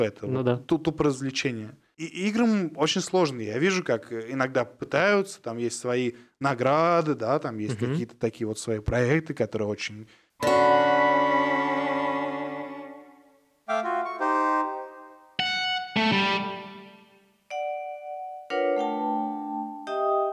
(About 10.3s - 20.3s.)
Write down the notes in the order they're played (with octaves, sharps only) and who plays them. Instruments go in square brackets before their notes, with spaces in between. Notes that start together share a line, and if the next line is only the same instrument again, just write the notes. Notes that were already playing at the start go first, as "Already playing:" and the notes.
[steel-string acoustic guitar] D3 F#4 [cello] C#4 D4 [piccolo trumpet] B5
[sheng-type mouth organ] A3 E5 F5 G5 D6
F4 F#4
C#6
D#4 G4 C5
[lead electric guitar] F#5
A3
G3
[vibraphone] D5 F#5
D4 F4 A#4 B4 C#5 F#5
A3 D4 G5 A5
G4 D#5 E5 G5 D#6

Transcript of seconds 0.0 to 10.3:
это Ну вот да. ту- тупо развлечение. И играм очень сложно. Я вижу, как иногда пытаются, там есть свои награды, да, там есть Мгм. какие-то такие вот свои проекты, которые очень